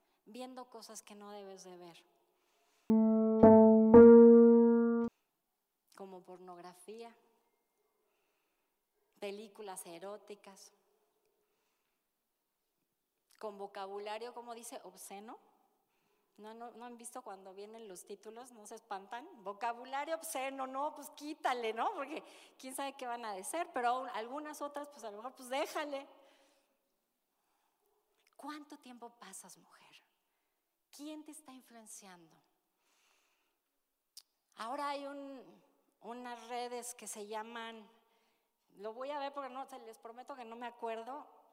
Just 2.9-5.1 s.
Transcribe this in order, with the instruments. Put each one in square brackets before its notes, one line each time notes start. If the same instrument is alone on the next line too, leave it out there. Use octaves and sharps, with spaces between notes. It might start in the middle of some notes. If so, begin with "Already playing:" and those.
Already playing: [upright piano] A3
A3
A#3